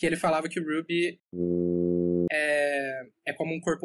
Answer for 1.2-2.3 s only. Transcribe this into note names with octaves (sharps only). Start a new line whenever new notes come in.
F2